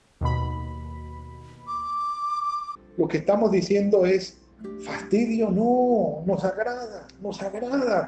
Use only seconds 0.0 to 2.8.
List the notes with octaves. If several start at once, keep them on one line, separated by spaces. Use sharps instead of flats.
D#2 B2 B5
D6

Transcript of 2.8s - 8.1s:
lo que estamos diciendo es, Fastidio no, nos agrada, nos agrada.